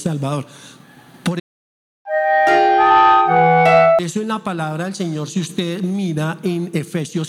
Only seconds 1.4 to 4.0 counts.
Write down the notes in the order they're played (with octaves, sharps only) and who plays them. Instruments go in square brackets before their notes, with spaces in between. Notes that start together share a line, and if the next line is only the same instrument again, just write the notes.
[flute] D#5 [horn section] G5
[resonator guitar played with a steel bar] F4 G#4
[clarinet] A5 [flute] D#6
[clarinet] E3 [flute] F#5
[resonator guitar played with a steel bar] E5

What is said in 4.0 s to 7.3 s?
eso en la palabra del Señor, si usted mira en Efesios